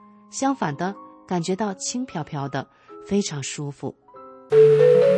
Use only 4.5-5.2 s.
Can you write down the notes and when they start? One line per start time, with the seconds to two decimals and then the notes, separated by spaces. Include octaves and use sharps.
4.51 D3 A4
4.72 A4
4.79 B4
4.94 F#3
5.02 C#5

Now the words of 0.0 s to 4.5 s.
相反的感觉到轻飘飘的，非常舒服。